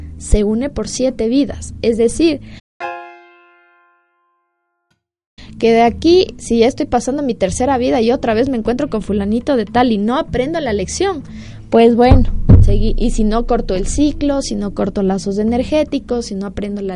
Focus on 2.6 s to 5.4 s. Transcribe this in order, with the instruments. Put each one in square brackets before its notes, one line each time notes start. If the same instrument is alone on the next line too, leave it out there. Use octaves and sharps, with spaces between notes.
[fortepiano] F4 C5 G#5